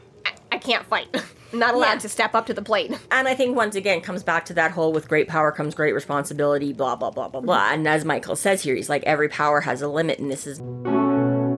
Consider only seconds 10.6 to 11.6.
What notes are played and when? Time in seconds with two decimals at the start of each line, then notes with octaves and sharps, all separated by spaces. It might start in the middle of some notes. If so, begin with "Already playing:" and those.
Already playing: B2
10.85 A3 C#4 F#4
11.17 B2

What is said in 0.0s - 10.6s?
I, I can't fight. I'm not allowed Yeah. to step up to the plate. And I think once again comes back to that whole with great power comes great responsibility, blah blah blah blah blah. And as Michael says here, he's like every power has a limit, and this is